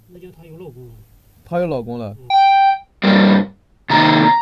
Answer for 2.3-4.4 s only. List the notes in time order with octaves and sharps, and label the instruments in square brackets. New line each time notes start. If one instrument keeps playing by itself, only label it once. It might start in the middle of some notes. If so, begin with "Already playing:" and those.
Already playing: [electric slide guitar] G5
G2 G3 A#3
C3 D#3 A#3 D#4 A#5